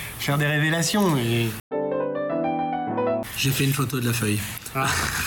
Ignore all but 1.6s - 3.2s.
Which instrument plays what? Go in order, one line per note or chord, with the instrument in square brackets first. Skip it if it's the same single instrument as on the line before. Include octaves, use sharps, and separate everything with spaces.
[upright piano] D3 G3 C4 A4
C5
B4
D5
E3 B3 D4 E5
G5
G5
F#5
A2 F#3 B3
B4
E5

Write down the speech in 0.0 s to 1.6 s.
faire des révélations. Et...